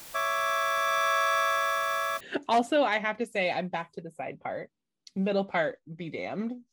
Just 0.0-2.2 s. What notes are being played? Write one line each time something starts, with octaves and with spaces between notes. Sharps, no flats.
C#5 E5 D6